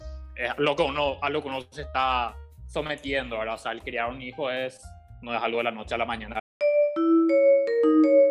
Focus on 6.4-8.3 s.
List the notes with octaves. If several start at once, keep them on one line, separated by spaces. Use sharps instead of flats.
D5
E4
C#5
A#4
D#4
C#5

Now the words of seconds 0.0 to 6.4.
es lo que uno, a lo que uno se está sometiendo, ¿verdad? O sea, el criar un hijo es, no es algo de la noche a la mañana.